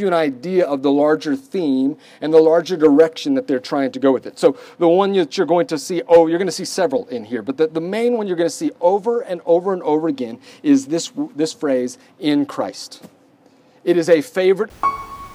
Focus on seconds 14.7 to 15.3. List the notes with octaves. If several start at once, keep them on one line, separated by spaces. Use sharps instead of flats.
C#6